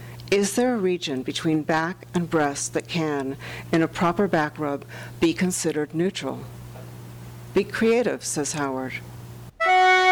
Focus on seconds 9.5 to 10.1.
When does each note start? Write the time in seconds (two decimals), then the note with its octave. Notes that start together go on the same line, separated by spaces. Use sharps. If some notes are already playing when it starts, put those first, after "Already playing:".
9.60 E5
9.68 F#4 F#5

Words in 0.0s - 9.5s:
Is there a region between back and breast that can, in a proper back rub, be considered neutral? Be creative, says Howard.